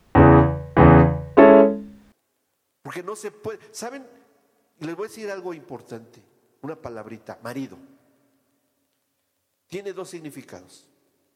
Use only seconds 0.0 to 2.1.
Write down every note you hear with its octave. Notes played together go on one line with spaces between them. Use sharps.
E2 C#3 E3
E2 C#3 E3
G#3 C#4 E4 A4 C#5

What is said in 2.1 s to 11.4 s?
Porque no se puede. ¿Saben? Les voy a decir algo importante. Una palabrita. Marido. Tiene dos significados.